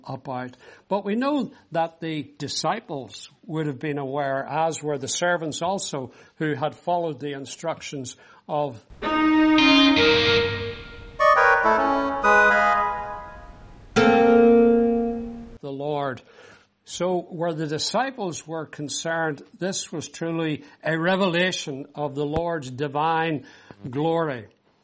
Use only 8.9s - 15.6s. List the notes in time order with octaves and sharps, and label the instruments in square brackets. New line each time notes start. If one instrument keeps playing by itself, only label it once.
[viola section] D#4
[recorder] C#4 [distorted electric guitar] F4
[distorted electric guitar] G2 A#3 [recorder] A#4
[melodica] D5 D#5 C#6
A#4 B4 C#5 G5
A3 E4 A4
C#4
G#3 B4 D#6
D#5 F5 G#5 B5
[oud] A#3 C4 A4